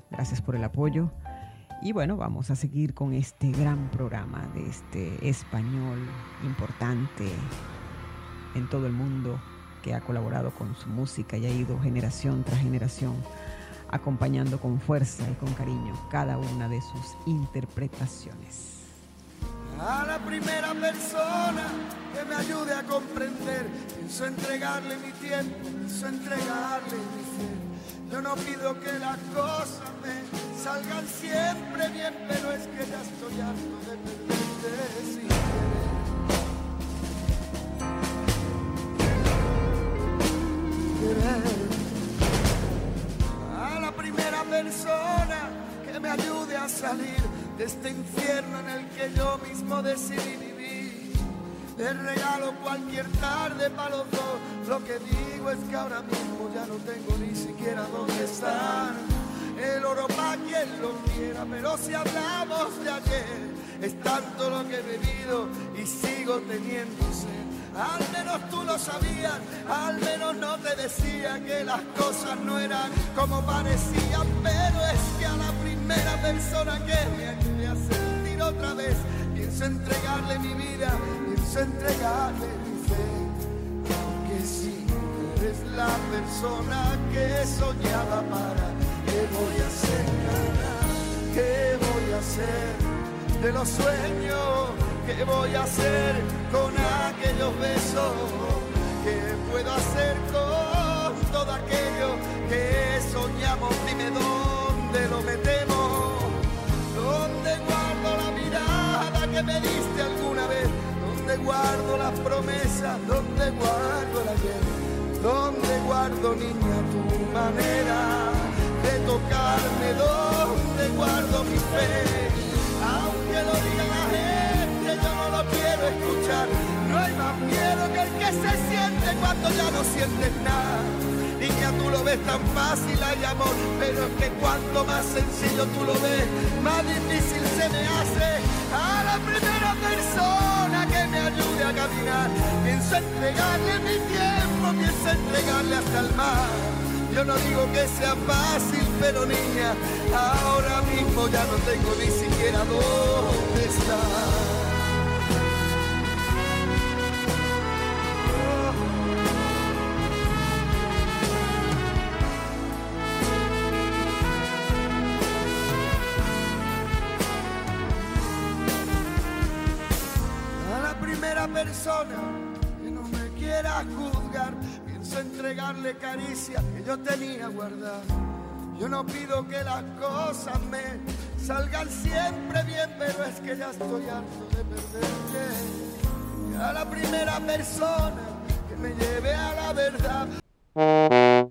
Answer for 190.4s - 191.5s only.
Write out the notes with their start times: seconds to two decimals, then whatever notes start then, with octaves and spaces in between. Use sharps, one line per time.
190.77 D#3
191.10 B2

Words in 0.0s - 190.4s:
Gracias por el apoyo. Y bueno, vamos a seguir con este gran programa de este español importante en todo el mundo que ha colaborado con su música y ha ido generación tras generación acompañando con fuerza y con cariño cada una de sus interpretaciones a la primera persona que me ayude a comprender. Pienso entregarle mi tiempo, pienso entregarle mi fe. Yo no pido que las cosas me salgan siempre bien, pero es que ya estoy harto de perderte sin querer. A persona que me ayude a salir este infierno en el que yo mismo decidí vivir. Le regalo cualquier tarde para los dos. Lo que digo es que ahora mismo ya no tengo ni siquiera dónde estar. El oro para quien lo quiera, pero si hablamos de ayer, es tanto lo que he bebido y sigo teniendo sed. Al menos tú lo sabías, al menos no te decía que las cosas no eran como parecían, pero es que a la primera persona que me ayude a sentir otra vez, pienso entregarle mi vida, pienso entregarle mi fe, aunque si eres la persona que soñaba para, ¿qué voy a hacer? ¿Qué voy a hacer de los sueños? ¿Qué voy a hacer con aquellos besos? ¿Qué puedo hacer con todo aquello que soñamos? Dime dónde lo metemos, dónde guardo la mirada que me diste alguna vez, dónde guardo las promesas, dónde guardo el ayer, dónde guardo niña tu manera de tocarme, dónde guardo mi fe, aunque lo diga la gente yo no lo quiero escuchar. No hay más miedo que el que se siente cuando ya no sientes nada. Niña, tú lo ves tan fácil, hay amor, pero es que cuanto más sencillo tú lo ves, más difícil se me hace a la primera persona que me ayude a caminar. Pienso entregarle mi tiempo, pienso entregarle hasta el mar. Yo no digo que sea fácil, pero niña, ahora mismo ya no tengo ni siquiera dónde estar. Entregarle caricia que yo tenía guardada. Yo no pido que las cosas me salgan siempre bien, pero es que ya estoy harto de perderte. Y a la primera persona que me lleve a la verdad,